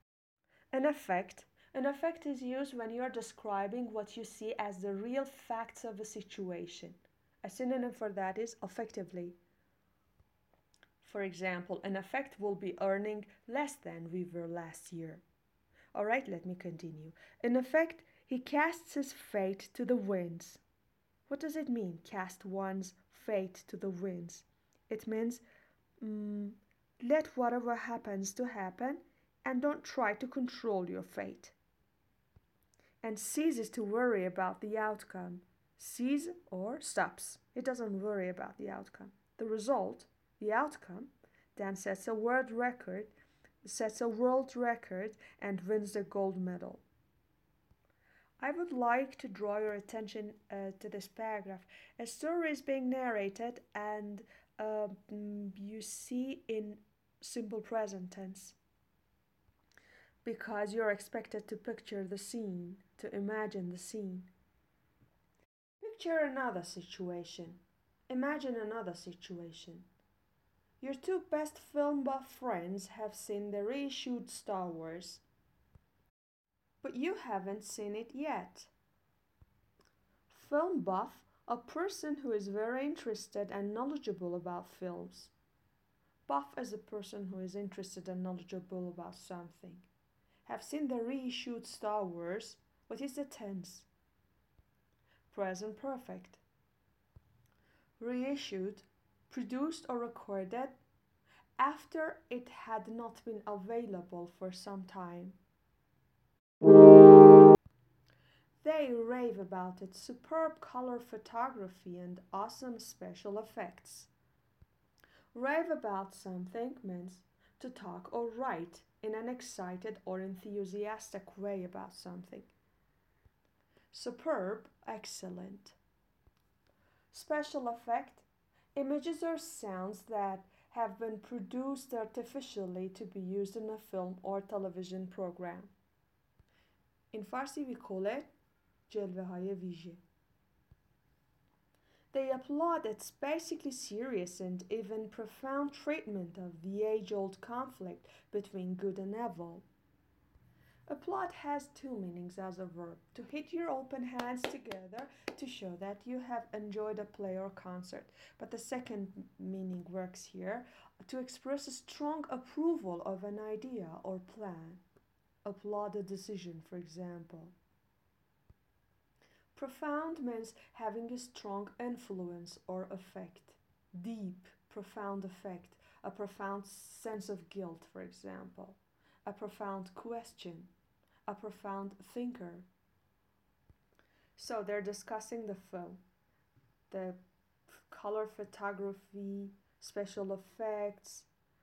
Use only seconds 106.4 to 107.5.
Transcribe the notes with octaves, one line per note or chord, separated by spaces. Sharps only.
D#3 G#3 D#4 G4